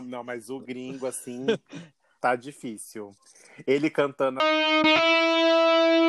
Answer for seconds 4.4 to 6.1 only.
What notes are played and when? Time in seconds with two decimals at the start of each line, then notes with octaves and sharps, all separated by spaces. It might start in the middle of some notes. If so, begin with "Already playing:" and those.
Already playing: D#4
4.84 D#4
4.96 E4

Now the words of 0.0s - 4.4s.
não, mas o gringo, assim, tá difícil. Ele cantando